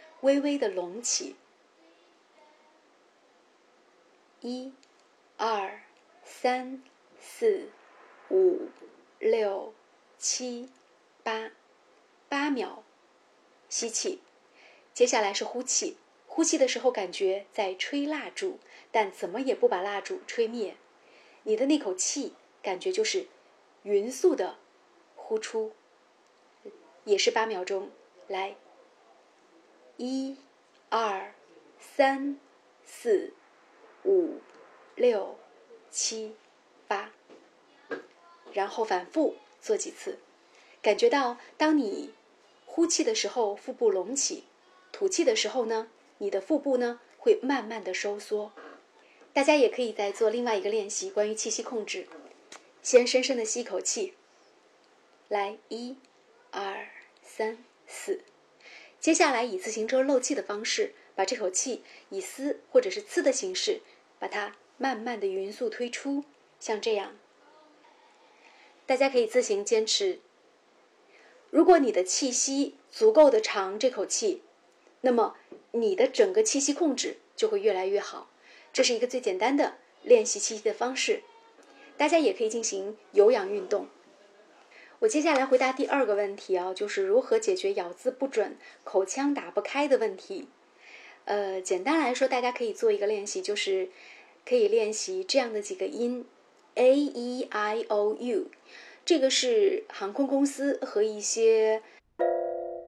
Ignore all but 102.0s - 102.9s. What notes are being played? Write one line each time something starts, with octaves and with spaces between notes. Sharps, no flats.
F4 B4 C5 D5 E5 F5